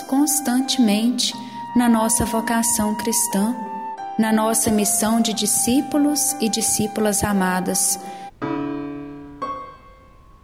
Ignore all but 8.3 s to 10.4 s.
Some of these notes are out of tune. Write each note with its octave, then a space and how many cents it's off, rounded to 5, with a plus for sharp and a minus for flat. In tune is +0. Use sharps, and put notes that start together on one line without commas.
D3 -40 E4 -25
C5 +0 C#6 +0